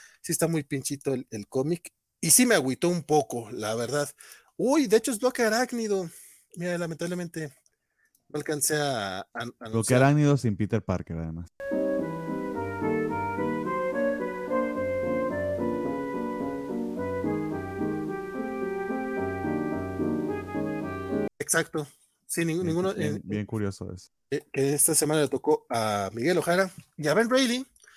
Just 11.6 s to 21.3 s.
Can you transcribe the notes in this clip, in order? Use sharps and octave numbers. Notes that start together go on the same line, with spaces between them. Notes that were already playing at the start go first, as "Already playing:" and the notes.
Already playing: C#5
G3 C4 D#4
E3 B4
G3 C4 D#4
G2 A#4
D#3 G3 A#3 A4
G2 A#4
D#3 G3 A#3 B4
F#3 C5
A#3 D4 C#5
F#3 B4
A#3 D4 C5
F#2 C5
D3 F3 A#3 C#4
F#2 D5
D3 F3 A#3 C#4 B4
C#3
F#3 A#3 D4
C#3
F#3 A#3 D4
F#2 B4
D#3 G#3 G#4
F#2 G4
D#3 G#3
F#3 G4
A3 C4
F#3
A3 C4
F#2
D#3 F#3 A#3 D4
F#2
D#3 F#3 A#3 D4
F#2 G#4
G#4
D#3 G#3 C#4
G#4
F#2 G4
D#3 G#3 C#4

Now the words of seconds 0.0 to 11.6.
sí está muy pinchito el, cómic. Y sí me agüitó un poco, la verdad. Uy, de hecho es bloque arácnido. Mira, lamentablemente no alcancé a. bloque arácnido sin Peter Parker, además.